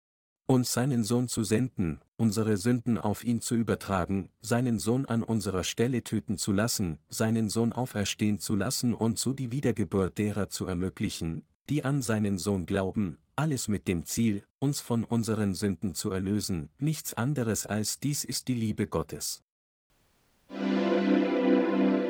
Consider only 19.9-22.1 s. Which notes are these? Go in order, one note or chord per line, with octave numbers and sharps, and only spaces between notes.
G3 C4 D4 E4 F4 B4